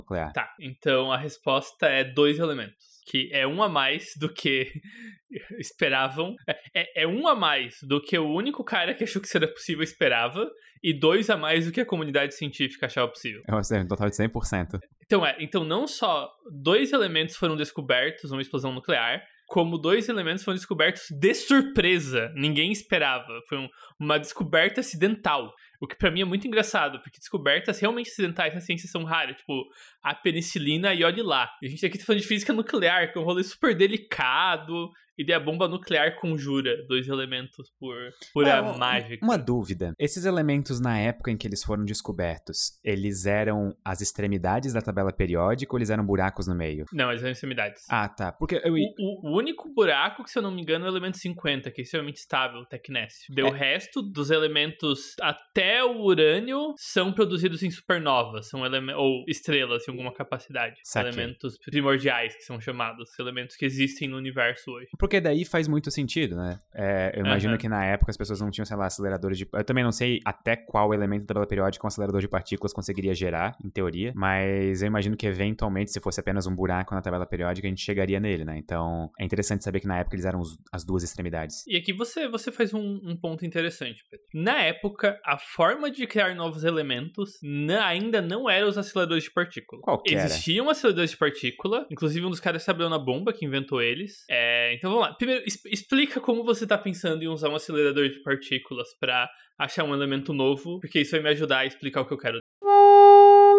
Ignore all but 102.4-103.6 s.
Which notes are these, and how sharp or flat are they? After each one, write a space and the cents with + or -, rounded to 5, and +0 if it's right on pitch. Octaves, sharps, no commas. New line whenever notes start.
G#4 -45